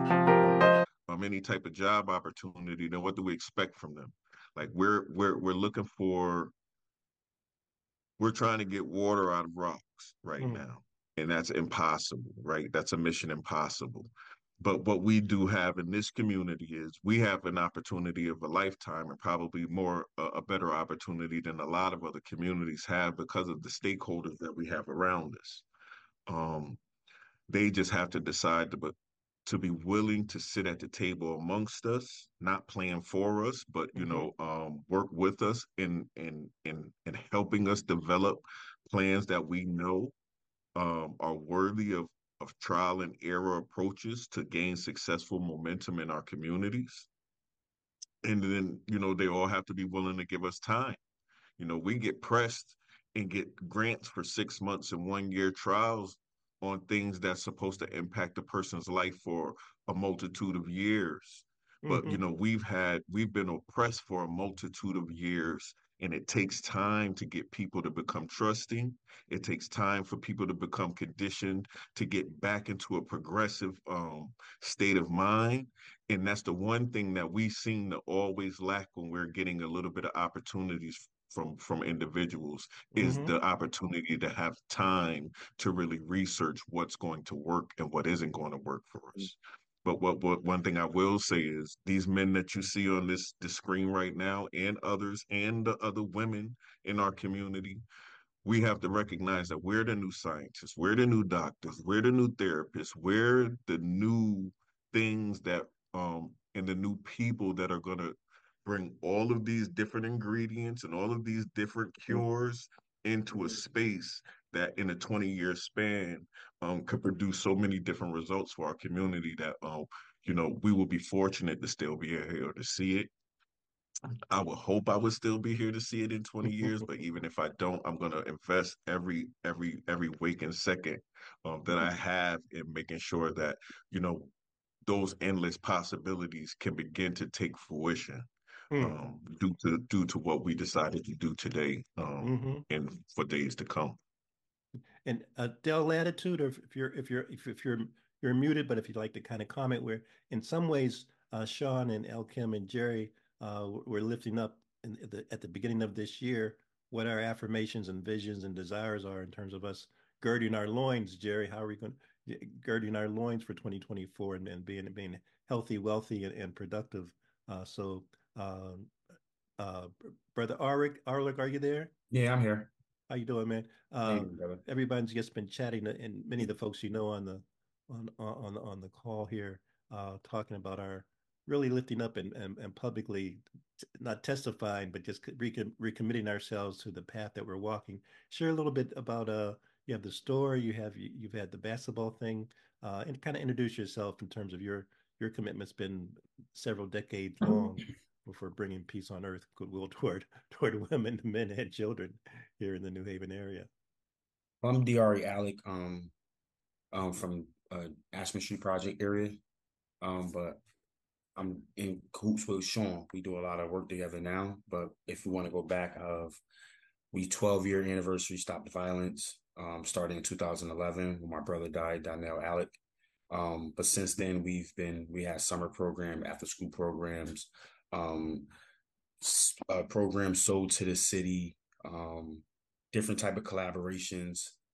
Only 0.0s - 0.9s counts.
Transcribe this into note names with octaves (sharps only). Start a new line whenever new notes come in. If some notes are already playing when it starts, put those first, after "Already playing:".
Already playing: C3 F3
F3
F3 G4 A#4
F3
F3 C5 D#5